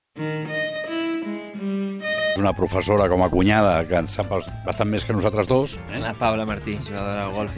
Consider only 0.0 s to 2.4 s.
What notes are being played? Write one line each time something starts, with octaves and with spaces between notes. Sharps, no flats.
D#3
D#5
E4
G#3
G3
D#5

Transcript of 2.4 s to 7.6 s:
una professora com a cunyada que en sap bastant més que nosaltres dos. Eh? La Paula Martí, jugadora de golf